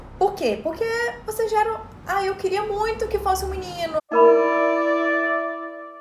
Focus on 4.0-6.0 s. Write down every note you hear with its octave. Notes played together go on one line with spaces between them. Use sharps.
D#4 E4 A#4 D5 B5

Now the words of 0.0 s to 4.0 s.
por quê? Porque você gera. Ah, eu queria muito que fosse um menino.